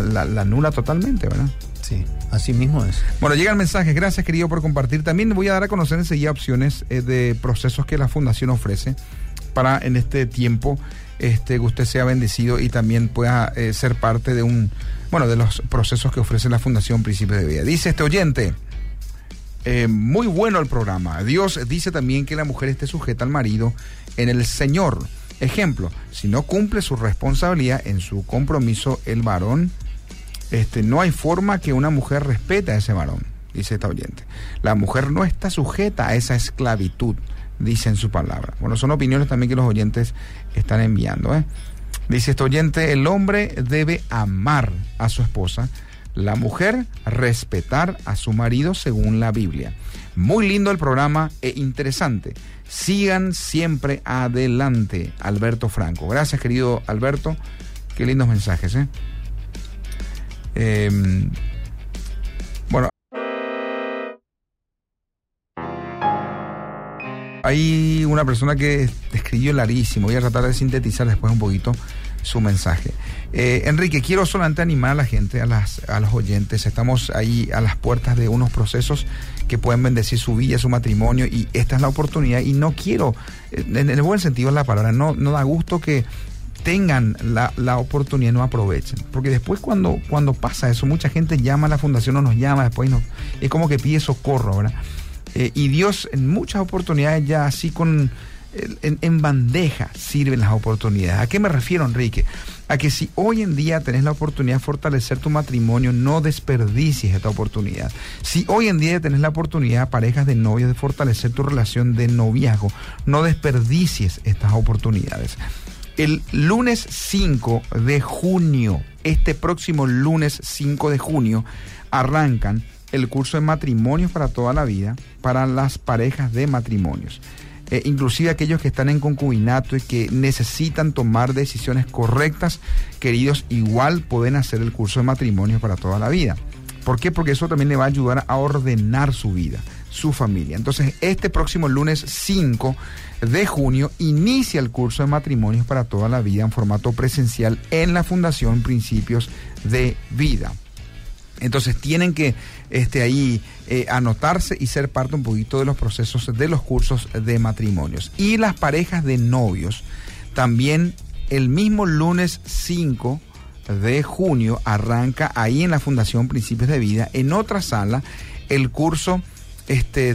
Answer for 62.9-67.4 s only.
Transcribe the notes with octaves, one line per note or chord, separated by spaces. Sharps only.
A#3 C4 G4 B4 D#5 E5
E2 C3 G3 F4
G#1 G#2 G#5
C3 G#3 C4 D#7